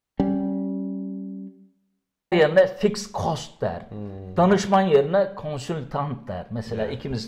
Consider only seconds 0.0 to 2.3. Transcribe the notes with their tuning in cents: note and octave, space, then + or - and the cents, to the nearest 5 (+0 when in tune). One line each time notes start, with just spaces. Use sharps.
G3 -20 C#4 -15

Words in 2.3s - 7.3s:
yerine fixed cost der. Danışman yerine konsultant der. Mesela ikimiz